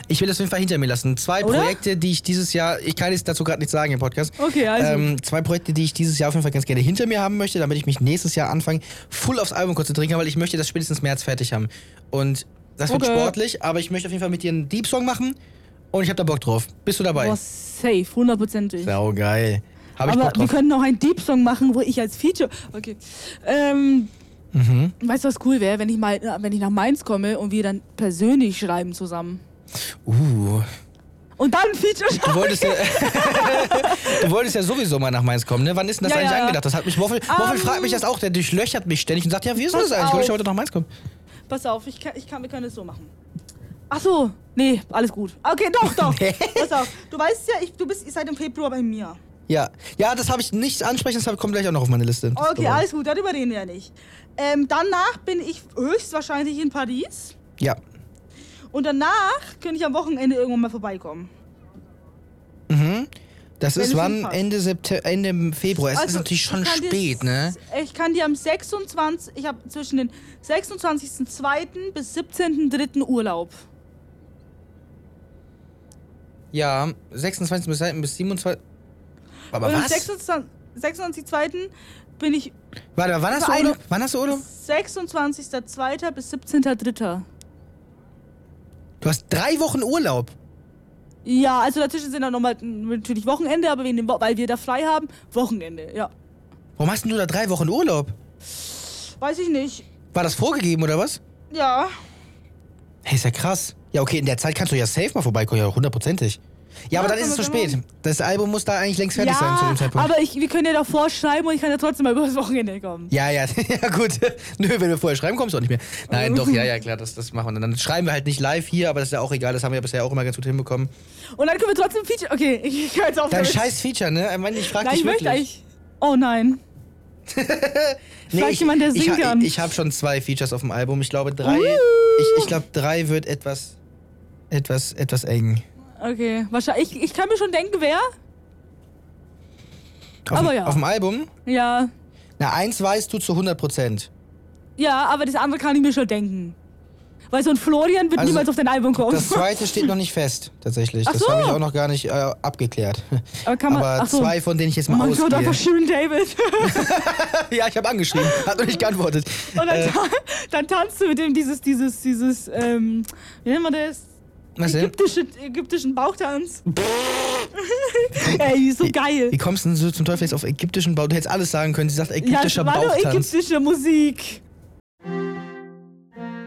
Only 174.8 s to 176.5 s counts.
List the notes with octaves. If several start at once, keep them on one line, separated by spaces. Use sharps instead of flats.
F3 C4 G4
F3 A#3